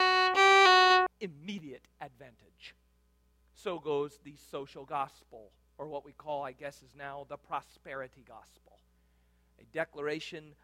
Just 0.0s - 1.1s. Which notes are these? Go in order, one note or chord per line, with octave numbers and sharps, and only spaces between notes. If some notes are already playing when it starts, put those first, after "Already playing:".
Already playing: F#4
G4
F#4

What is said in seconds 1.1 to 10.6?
immediate advantage. So goes the social gospel, or what we call, I guess, is now the prosperity gospel. A declaration